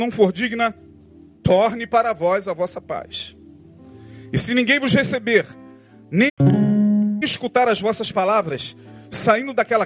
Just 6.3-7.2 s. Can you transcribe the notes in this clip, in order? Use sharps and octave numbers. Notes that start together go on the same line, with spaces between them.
C#3
F#3
G#3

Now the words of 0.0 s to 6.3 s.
não for digna, torne para vós a vossa paz. E se ninguém vos receber, nem